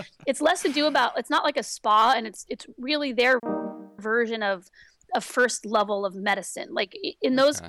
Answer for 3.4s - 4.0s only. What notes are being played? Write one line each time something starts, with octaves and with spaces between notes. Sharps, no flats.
G3 A#3 D#4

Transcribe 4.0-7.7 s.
version of a first level of medicine. Like in those Okay.